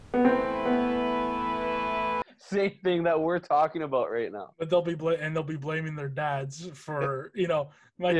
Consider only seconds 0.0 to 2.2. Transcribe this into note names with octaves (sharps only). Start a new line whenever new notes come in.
B3
E3 A3 C4 E4 B4
B3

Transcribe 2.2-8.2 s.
same thing that we're talking about right now. But they'll be bl- and they'll be blaming their dads for you know my yeah.